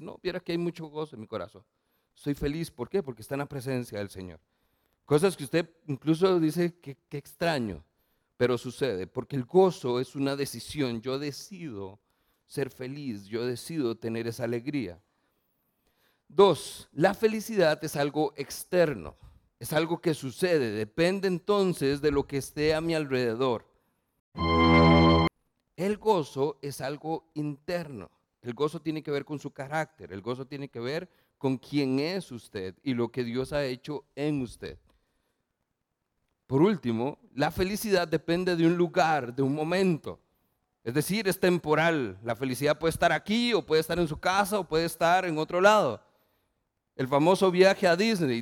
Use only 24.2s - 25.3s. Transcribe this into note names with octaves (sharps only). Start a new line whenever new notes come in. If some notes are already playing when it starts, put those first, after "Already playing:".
E2 C6